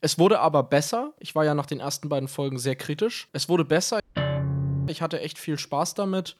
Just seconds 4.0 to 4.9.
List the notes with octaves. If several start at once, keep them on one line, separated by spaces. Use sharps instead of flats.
F2 C#3 D5